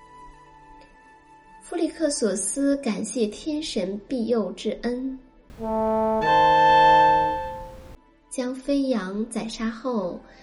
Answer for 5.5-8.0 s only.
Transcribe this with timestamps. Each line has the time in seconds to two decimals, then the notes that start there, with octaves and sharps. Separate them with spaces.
5.60 A3
6.22 D#3 C5 A5